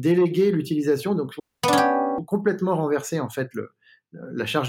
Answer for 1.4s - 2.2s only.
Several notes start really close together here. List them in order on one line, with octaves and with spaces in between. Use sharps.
B3 D4 C#4 G4